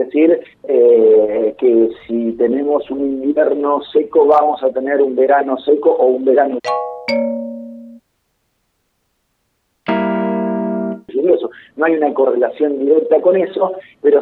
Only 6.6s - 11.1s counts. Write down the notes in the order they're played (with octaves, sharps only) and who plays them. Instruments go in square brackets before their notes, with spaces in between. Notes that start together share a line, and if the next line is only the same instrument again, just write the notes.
[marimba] B4 D#5 F5 G#5 C#6
A#3 C#5 D5
[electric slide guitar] G3 A#3 E4 A#4